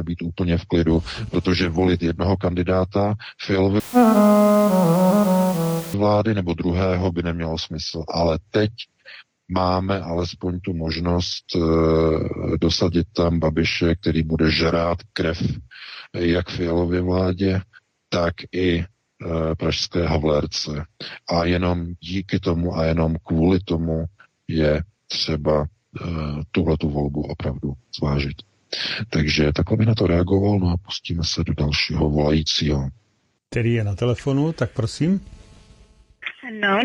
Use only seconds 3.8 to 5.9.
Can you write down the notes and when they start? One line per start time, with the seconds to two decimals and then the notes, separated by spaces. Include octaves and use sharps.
3.95 B3
4.04 A3
4.14 G#3
4.69 F#3
4.84 E3
4.97 F#3
5.12 G#3
5.25 F#3
5.53 E3